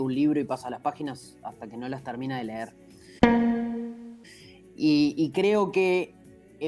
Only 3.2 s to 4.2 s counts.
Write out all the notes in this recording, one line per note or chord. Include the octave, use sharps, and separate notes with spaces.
A#3